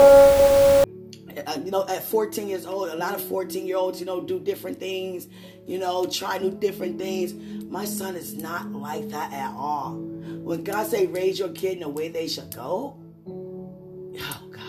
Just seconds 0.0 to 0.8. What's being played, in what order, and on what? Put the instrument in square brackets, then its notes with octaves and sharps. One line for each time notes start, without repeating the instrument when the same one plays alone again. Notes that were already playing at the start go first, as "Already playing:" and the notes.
Already playing: [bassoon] C#4
C#4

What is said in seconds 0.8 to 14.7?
uh, you know, at 14 years old, a lot of 14 year olds, you know, do different things, you know, try new different things. My son is not like that at all. When God say raise your kid in the way they should go.